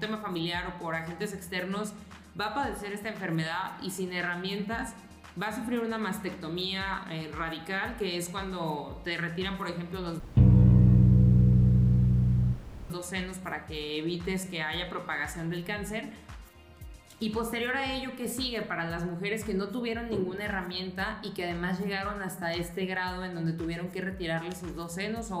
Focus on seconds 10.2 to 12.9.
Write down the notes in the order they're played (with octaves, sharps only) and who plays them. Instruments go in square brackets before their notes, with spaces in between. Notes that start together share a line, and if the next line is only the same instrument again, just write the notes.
[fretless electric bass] B1 G2